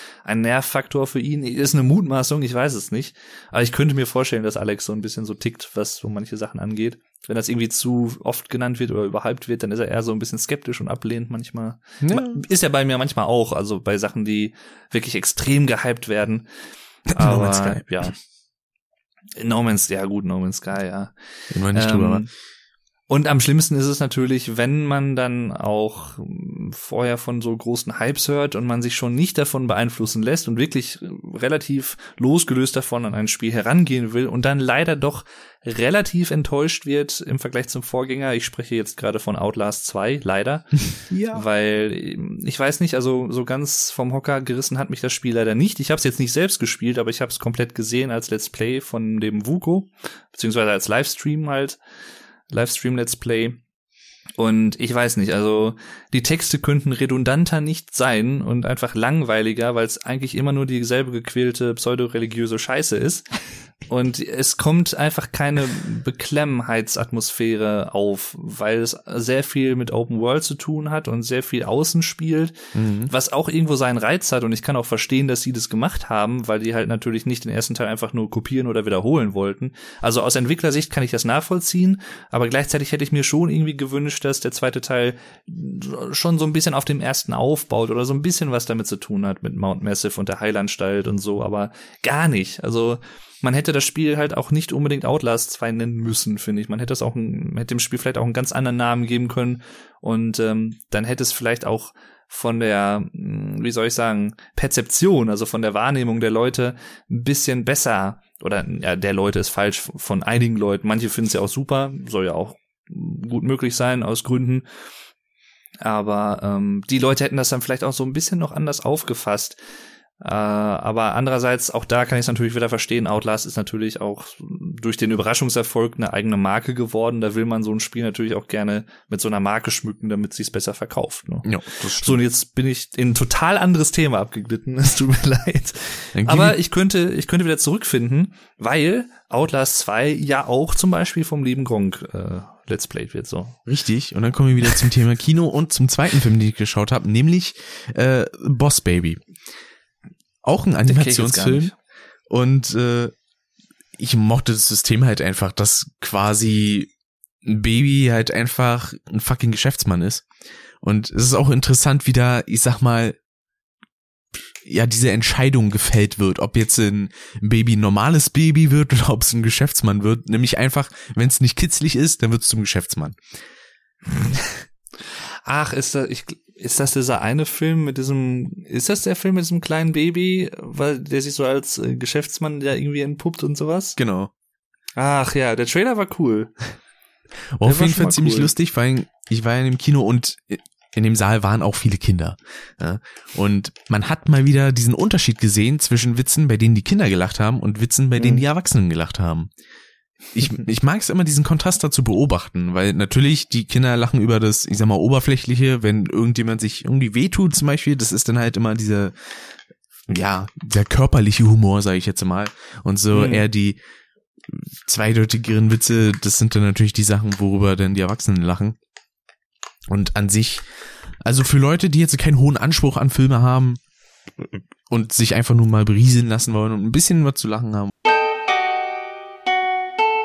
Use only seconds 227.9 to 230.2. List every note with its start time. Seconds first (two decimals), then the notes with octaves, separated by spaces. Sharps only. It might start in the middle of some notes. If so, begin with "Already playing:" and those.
228.05 A4 D#5 G5
228.48 F#4 G4 D#5 D6
229.46 F#4
229.98 A4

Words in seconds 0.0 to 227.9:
ein Nervfaktor für ihn. Ist eine Mutmaßung, ich weiß es nicht. Aber ich könnte mir vorstellen, dass Alex so ein bisschen so tickt, was so manche Sachen angeht. Wenn das irgendwie zu oft genannt wird oder überhyped wird, dann ist er eher so ein bisschen skeptisch und ablehnt manchmal. Ja. Ist er bei mir manchmal auch, also bei Sachen, die wirklich extrem gehypt werden. Aber, no Man's Sky. ja. No Man's, ja gut, No Man's Sky, ja. Immer nicht ähm, drüber, und am schlimmsten ist es natürlich, wenn man dann auch vorher von so großen Hypes hört und man sich schon nicht davon beeinflussen lässt und wirklich relativ losgelöst davon an ein Spiel herangehen will und dann leider doch relativ enttäuscht wird im Vergleich zum Vorgänger. Ich spreche jetzt gerade von Outlast 2, leider. ja. Weil ich weiß nicht, also so ganz vom Hocker gerissen hat mich das Spiel leider nicht. Ich habe es jetzt nicht selbst gespielt, aber ich habe es komplett gesehen als Let's Play von dem Vuko, beziehungsweise als Livestream halt. Livestream-Let's Play. Und ich weiß nicht, also die Texte könnten redundanter nicht sein und einfach langweiliger, weil es eigentlich immer nur dieselbe gequälte pseudoreligiöse Scheiße ist. Und es kommt einfach keine Beklemmheitsatmosphäre auf, weil es sehr viel mit Open World zu tun hat und sehr viel außen spielt, mhm. was auch irgendwo seinen Reiz hat. Und ich kann auch verstehen, dass sie das gemacht haben, weil die halt natürlich nicht den ersten Teil einfach nur kopieren oder wiederholen wollten. Also aus Entwicklersicht kann ich das nachvollziehen, aber gleichzeitig hätte ich mir schon irgendwie gewünscht, dass der zweite Teil schon so ein bisschen auf dem ersten aufbaut oder so ein bisschen was damit zu tun hat mit Mount Massive und der Heilanstalt und so, aber gar nicht. Also man hätte das Spiel halt auch nicht unbedingt Outlast 2 nennen müssen, finde ich. Man hätte es auch, ein, hätte dem Spiel vielleicht auch einen ganz anderen Namen geben können und ähm, dann hätte es vielleicht auch von der, hm, wie soll ich sagen, Perzeption, also von der Wahrnehmung der Leute ein bisschen besser oder ja, der Leute ist falsch, von einigen Leuten. Manche finden es ja auch super, soll ja auch gut möglich sein aus Gründen. Aber ähm, die Leute hätten das dann vielleicht auch so ein bisschen noch anders aufgefasst. Äh, aber andererseits, auch da kann ich es natürlich wieder verstehen, Outlast ist natürlich auch durch den Überraschungserfolg eine eigene Marke geworden. Da will man so ein Spiel natürlich auch gerne mit so einer Marke schmücken, damit es sich besser verkauft. Ne? Ja, So, und jetzt bin ich in ein total anderes Thema abgeglitten. Es tut mir leid. Aber ich könnte, ich könnte wieder zurückfinden, weil Outlast 2 ja auch zum Beispiel vom lieben Gronk äh, Let's Played wird so. Richtig, und dann kommen wir wieder zum Thema Kino und zum zweiten Film, den ich geschaut habe, nämlich äh, Boss Baby. Auch ein Animationsfilm. Und äh, ich mochte das System halt einfach, dass quasi ein Baby halt einfach ein fucking Geschäftsmann ist. Und es ist auch interessant, wie da, ich sag mal, ja, diese Entscheidung gefällt wird, ob jetzt ein Baby ein normales Baby wird oder ob es ein Geschäftsmann wird. Nämlich einfach, wenn es nicht kitzlig ist, dann wird es zum Geschäftsmann. Ach, ist das, ich, ist das dieser eine Film mit diesem, ist das der Film mit diesem kleinen Baby, weil der sich so als äh, Geschäftsmann da irgendwie entpuppt und sowas? Genau. Ach ja, der Trailer war cool. War auf jeden Fall ziemlich cool. lustig, weil ich war ja in dem Kino und in dem Saal waren auch viele Kinder. Ja? Und man hat mal wieder diesen Unterschied gesehen zwischen Witzen, bei denen die Kinder gelacht haben und Witzen, bei denen Mhm. die Erwachsenen gelacht haben. Ich, ich mag es immer, diesen Kontrast dazu beobachten, weil natürlich die Kinder lachen über das, ich sag mal, Oberflächliche, wenn irgendjemand sich irgendwie wehtut zum Beispiel, das ist dann halt immer dieser, ja, der körperliche Humor, sage ich jetzt mal. Und so Mhm. eher die zweideutigeren Witze, das sind dann natürlich die Sachen, worüber dann die Erwachsenen lachen. Und an sich, also für Leute, die jetzt keinen hohen Anspruch an Filme haben und sich einfach nur mal berieseln lassen wollen und ein bisschen was zu lachen haben